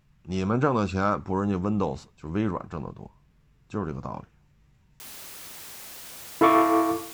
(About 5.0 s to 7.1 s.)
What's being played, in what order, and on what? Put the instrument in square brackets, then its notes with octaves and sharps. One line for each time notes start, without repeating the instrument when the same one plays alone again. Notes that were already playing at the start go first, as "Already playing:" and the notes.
[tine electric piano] E4 A4 F5 C#6 D6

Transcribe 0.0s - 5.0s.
你们挣的钱不如人家 Windows 就微软挣得多，就是这个道